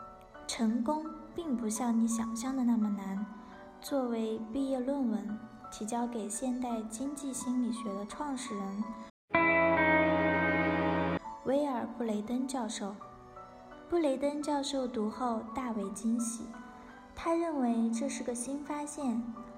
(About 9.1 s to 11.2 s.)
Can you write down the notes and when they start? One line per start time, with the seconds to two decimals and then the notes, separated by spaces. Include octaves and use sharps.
9.35 F2 C#3 E3 G#3 E4
9.77 D#4